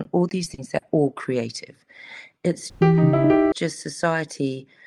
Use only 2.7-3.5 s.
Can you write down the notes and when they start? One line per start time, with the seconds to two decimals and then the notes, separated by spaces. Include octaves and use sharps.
2.81 E3 G4
2.98 D#4
3.03 C#3
3.13 E4
3.24 D#4
3.30 G4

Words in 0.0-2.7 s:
and all these things, they're all creative. It's